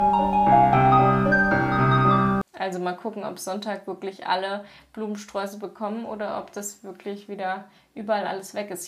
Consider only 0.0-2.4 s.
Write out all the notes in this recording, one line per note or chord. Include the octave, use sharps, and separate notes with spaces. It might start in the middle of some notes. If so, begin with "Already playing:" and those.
Already playing: G3 G#5
A#5
D4
G#5
C2
F5
C3 G5
D#6
G3
D4
G6
C2 F6
D#6
C3
D#6
G3
D6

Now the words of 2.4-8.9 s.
Also mal gucken, ob Sonntag wirklich alle Blumensträuße bekommen oder ob das wirklich wieder überall alles weg ist.